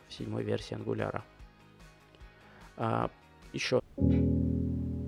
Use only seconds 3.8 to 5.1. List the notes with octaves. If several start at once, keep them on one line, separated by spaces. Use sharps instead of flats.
E2 B2 G#3 C#4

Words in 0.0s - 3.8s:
в седьмой версии Angular. А, еще